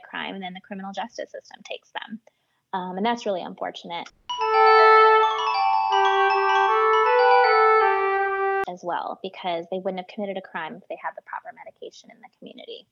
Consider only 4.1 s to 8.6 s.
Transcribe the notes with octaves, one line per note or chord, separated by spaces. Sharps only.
B5
A4 A5
G5
F#5
E5
D6
C#6
B5
A5
G5
A5
G4 B5
C#6
G4 A5
B5
C#6
A4
B5
B4 A5
G5
G5
A4 F#5
G4
G4